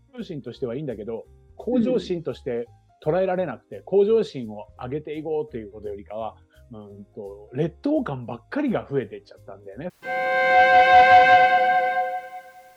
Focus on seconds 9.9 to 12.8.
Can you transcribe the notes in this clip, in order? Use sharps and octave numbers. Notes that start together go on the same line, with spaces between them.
C5 F#5